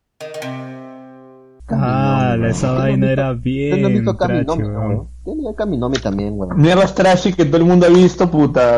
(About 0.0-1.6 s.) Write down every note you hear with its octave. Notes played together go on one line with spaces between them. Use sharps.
D#3
D#3
C3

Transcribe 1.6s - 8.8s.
Ah, Kaminomi, esa weón. vaina era no bien visto trash, Kaminomi, ¿no, weón. weón? Tiene Kaminomi también, weón. Mierdas trashy que todo el mundo ha visto, puta.